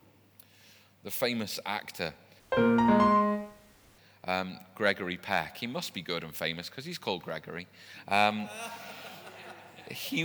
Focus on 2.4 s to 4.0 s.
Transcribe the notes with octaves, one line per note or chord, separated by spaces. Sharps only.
C5
A#2 A#4
A#5
G#3
C6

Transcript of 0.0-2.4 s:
The famous actor,